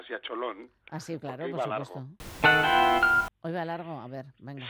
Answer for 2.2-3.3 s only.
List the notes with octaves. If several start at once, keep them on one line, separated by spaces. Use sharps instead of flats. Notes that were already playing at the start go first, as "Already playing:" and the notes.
D#3 A4 F#5
B3 E4 F4 G5
F6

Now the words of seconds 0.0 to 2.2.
así a cholón. Ah, sí, claro, por supuesto.